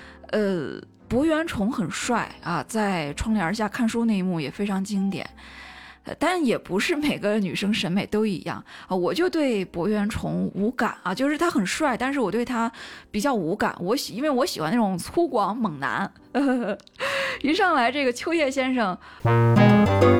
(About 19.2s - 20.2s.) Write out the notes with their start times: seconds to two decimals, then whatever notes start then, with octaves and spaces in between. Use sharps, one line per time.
19.25 A#2
19.56 B2 D#3 G#3
19.69 F2
19.86 G2 D4
20.01 B3 F4 C#5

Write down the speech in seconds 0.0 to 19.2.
呃，柏原崇很帅啊，在窗帘下看书那一幕也非常经典。但也不是每个女生审美都一样啊，我就对博元崇无感啊，就是他很帅，但是我对他比较无感。我喜，因为我喜欢那种粗犷猛男。一上来这个秋叶先生